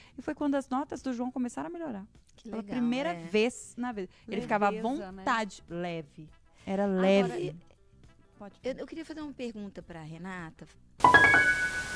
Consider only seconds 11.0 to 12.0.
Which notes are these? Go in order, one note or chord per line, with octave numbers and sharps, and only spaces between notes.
B5
G#6
C#7
F#6